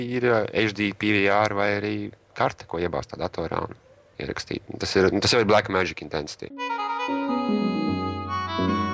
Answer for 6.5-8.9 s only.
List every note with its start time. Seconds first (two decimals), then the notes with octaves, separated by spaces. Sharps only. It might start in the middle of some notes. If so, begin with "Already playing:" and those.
Already playing: C#4
6.59 B4
6.69 A#4
6.78 G#4
6.89 A#4
6.99 B4
7.08 C#4 A#4
7.28 B3 G#4
7.49 G#3
7.61 F#3
7.74 D#3
7.88 F#2
8.27 F#4
8.47 E4
8.58 F#2
8.68 G#2 F#4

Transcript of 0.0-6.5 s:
ir HD PVR vai arī karte, ko iebāzt tā datorā un ierakstīt. Tas, ir, nu, tas jau ir Black Magic Intensity.